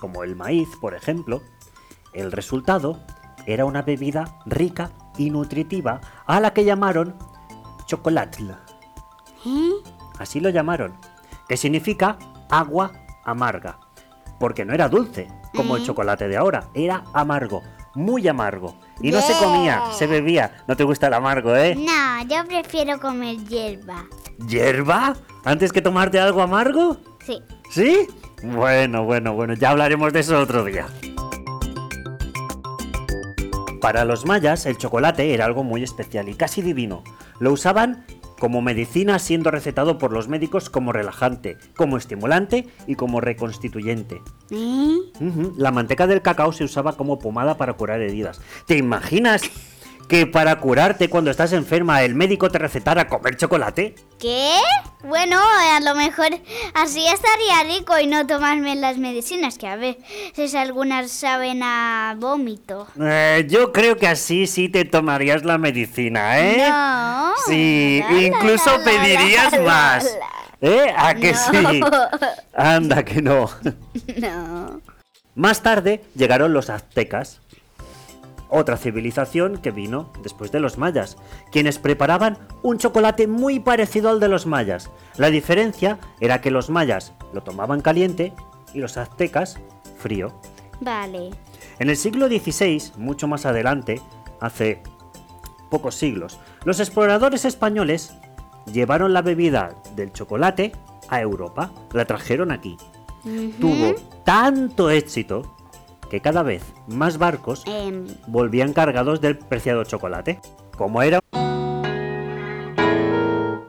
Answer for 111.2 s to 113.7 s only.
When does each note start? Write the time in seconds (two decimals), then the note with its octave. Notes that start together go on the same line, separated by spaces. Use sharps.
111.33 D2 B3 F#5
111.84 G#3
112.78 E2 A2 G#3 E5
113.12 A#4